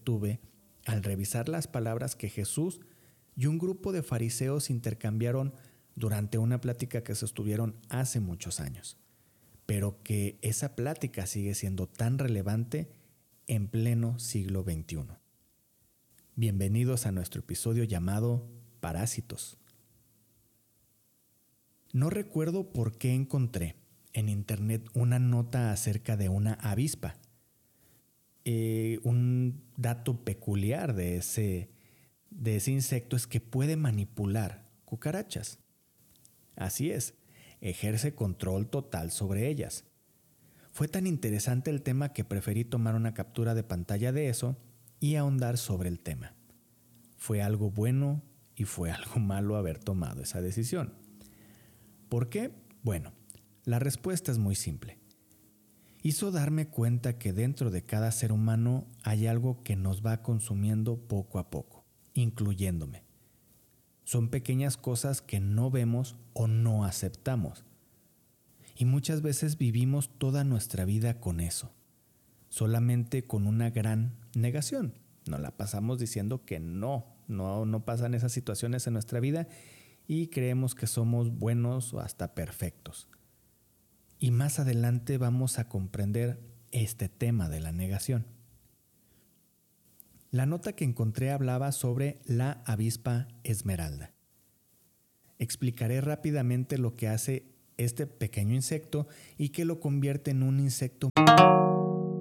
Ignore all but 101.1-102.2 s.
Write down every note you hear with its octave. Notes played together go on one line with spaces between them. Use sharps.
D#3
A#3
F#3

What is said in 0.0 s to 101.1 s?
tuve al revisar las palabras que Jesús y un grupo de fariseos intercambiaron durante una plática que sostuvieron hace muchos años, pero que esa plática sigue siendo tan relevante en pleno siglo XXI. Bienvenidos a nuestro episodio llamado Parásitos. No recuerdo por qué encontré en internet una nota acerca de una avispa. Eh, un dato peculiar de ese, de ese insecto es que puede manipular cucarachas. Así es, ejerce control total sobre ellas. Fue tan interesante el tema que preferí tomar una captura de pantalla de eso y ahondar sobre el tema. Fue algo bueno y fue algo malo haber tomado esa decisión. ¿Por qué? Bueno, la respuesta es muy simple. Hizo darme cuenta que dentro de cada ser humano hay algo que nos va consumiendo poco a poco, incluyéndome. Son pequeñas cosas que no vemos o no aceptamos. Y muchas veces vivimos toda nuestra vida con eso, solamente con una gran negación. Nos la pasamos diciendo que no, no, no pasan esas situaciones en nuestra vida y creemos que somos buenos o hasta perfectos. Y más adelante vamos a comprender este tema de la negación. La nota que encontré hablaba sobre la avispa esmeralda. Explicaré rápidamente lo que hace este pequeño insecto y que lo convierte en un insecto